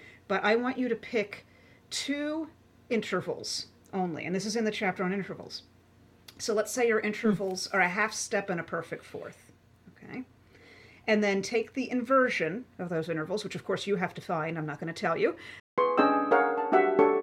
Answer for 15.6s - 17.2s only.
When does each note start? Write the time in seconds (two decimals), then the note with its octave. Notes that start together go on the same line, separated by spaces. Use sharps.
15.78 G#4 B4 C6 C#6
15.98 C#4 D4 G#4 D#5 G5 E6
16.31 G#4 A#4 C#5 F5 F#5
16.58 A5
16.72 D4 F#4 G4 E5 F#5
16.99 D4 G4 A4 C#5 C#6